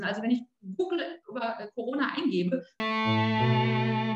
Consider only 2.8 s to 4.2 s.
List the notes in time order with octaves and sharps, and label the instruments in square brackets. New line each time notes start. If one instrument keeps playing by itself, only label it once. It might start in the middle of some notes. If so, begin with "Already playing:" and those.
Already playing: [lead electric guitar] A3
[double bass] A2
B2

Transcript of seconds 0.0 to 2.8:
Also wenn ich Google über äh, Corona eingebe,